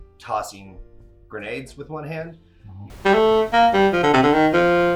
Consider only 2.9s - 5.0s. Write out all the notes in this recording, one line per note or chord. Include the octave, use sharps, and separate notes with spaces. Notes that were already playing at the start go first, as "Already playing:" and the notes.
G3
A3
A#3
G3
F3
D3
C3
D3
D#3
F3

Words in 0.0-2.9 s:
tossing grenades with one hand, Mhm.